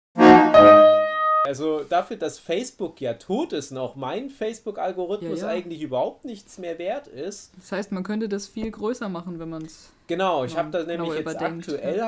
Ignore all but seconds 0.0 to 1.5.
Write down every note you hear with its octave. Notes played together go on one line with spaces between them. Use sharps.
F3 A#3 D#4 F#4
G#2 D#5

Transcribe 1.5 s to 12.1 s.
Also dafür, dass Facebook ja tot ist und auch mein Facebook-Algorithmus ja, ja. eigentlich überhaupt nichts mehr wert ist. Das heißt, man könnte das viel größer machen, wenn man es. Genau, ich habe da nämlich jetzt aktuell ja.